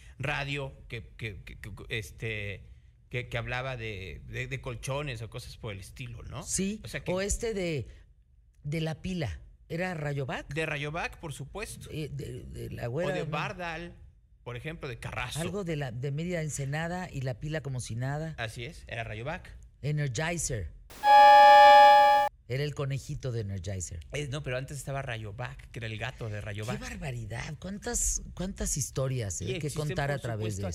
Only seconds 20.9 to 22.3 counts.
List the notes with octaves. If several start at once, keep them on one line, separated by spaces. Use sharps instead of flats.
D5 G#5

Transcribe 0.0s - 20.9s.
radio que, que, que, este, que, hablaba de, de, colchones o cosas por el estilo, ¿no? Sí. O, este de, de la pila. ¿Era Rayovac? De Rayovac, por supuesto. Eh, de, la güera, O de Bardal por ejemplo, de Carrasco. Algo de la de media Ensenada y la pila como si nada. Así es, era Rayovac. Energizer.